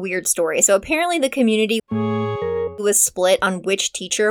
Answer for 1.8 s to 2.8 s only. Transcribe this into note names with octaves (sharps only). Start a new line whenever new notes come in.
A2 A3 G#4 C#5
F2 A#4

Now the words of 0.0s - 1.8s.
weird story. So apparently the community